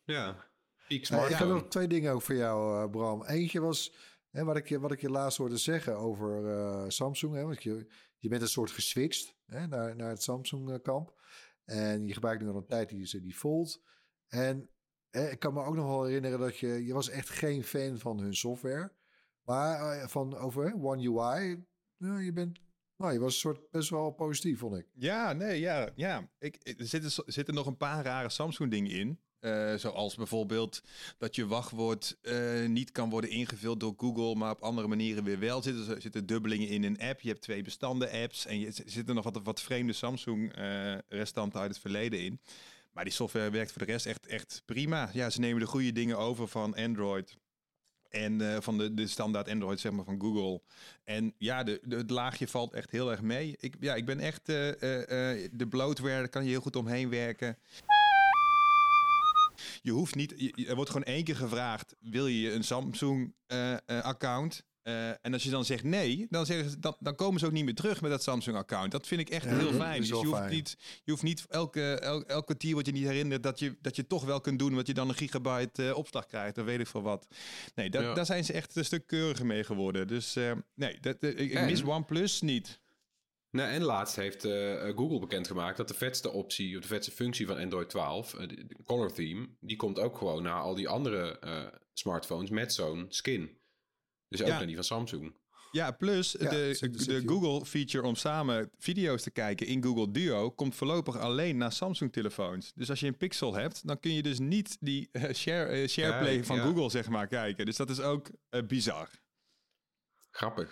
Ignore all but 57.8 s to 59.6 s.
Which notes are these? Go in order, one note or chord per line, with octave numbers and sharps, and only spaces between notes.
G#5
G5
D6
D#6
D#6